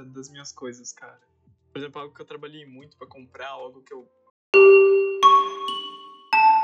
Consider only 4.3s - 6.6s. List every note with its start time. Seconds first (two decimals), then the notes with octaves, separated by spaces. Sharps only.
4.54 G4
5.23 C#6
5.68 F#7
6.33 A5